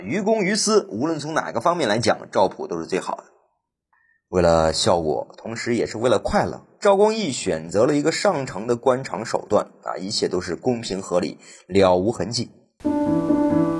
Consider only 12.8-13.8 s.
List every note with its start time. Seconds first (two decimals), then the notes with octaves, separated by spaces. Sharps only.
12.85 D4
13.06 E3
13.28 D4
13.50 E3